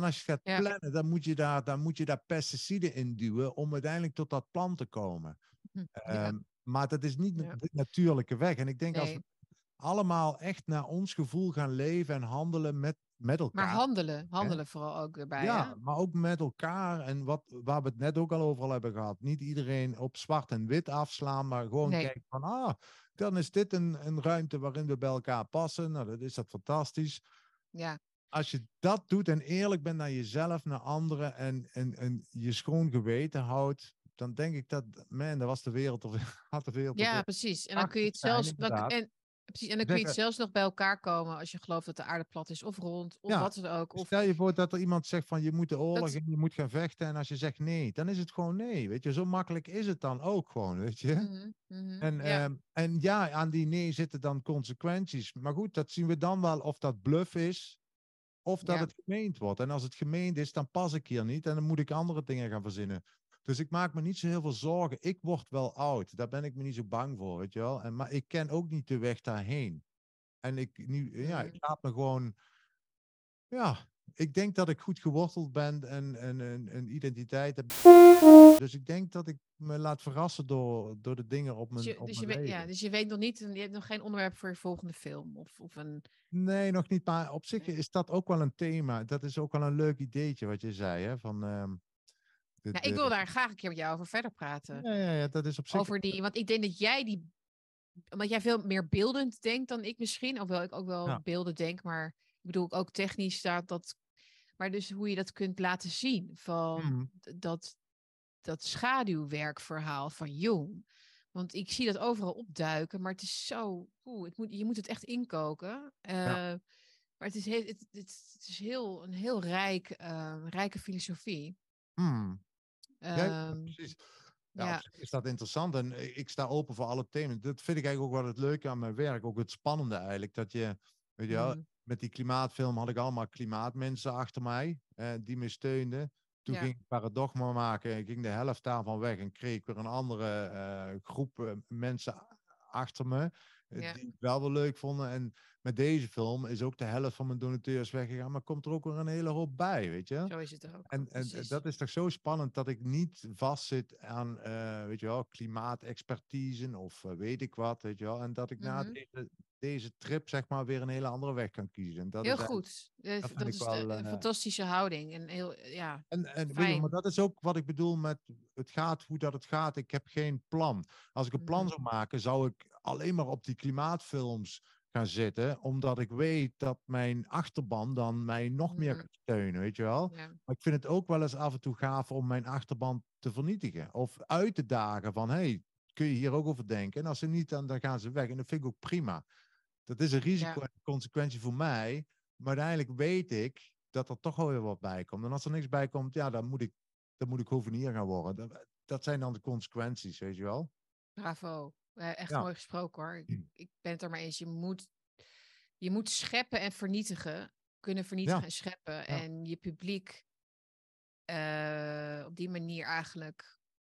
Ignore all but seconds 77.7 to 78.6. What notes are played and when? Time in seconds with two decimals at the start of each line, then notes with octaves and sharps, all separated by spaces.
77.85 F4
78.22 D#4